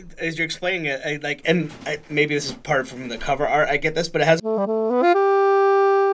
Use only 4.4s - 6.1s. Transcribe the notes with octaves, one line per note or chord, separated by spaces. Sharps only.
A3
G3
A3
B3
F4
G4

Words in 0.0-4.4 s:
as you're explaining it, I, like, and I, maybe this is part from the cover art. I get this, but it has